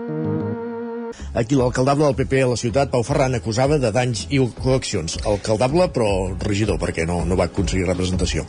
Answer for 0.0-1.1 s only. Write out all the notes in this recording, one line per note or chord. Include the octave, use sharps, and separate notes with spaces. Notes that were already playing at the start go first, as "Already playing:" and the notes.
Already playing: A#3
D#3
G#2
G#2